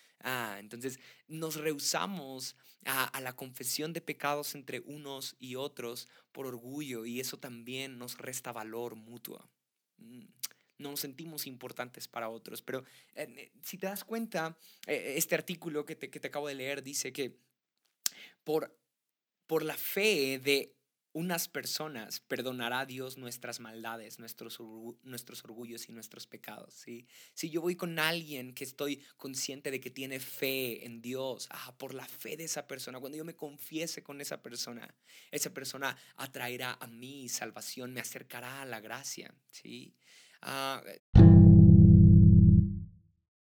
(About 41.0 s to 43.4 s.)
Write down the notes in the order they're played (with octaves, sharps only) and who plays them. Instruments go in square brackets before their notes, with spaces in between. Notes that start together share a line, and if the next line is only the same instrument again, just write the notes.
[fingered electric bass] D#1 G2 E3